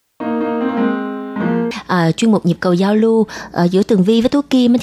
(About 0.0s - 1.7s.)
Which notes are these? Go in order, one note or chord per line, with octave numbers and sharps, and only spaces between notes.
A#3 D#4
A#3 D#4
C4
A#3
G#3 C4
G#3
F3 A#3